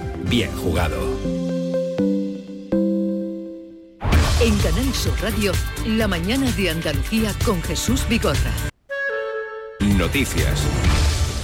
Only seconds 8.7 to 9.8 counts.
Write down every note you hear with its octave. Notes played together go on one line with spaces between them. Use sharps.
C#5
A4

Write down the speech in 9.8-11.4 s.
Noticias.